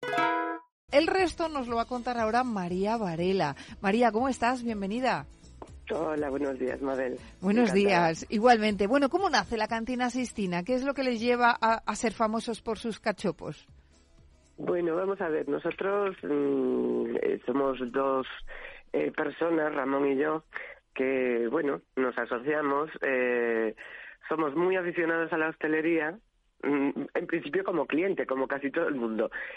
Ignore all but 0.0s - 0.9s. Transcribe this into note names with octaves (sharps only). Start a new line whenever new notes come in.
E4 G#4 A#4 B4 F5